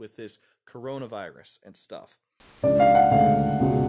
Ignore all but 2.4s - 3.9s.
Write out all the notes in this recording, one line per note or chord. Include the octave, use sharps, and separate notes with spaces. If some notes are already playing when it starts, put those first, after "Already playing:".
C#2 C#3 F3 G#3 D4 D5
F5
F#5
D2 C#3 G#3 F5
C#2 B2 G#3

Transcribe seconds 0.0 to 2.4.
with this coronavirus and stuff.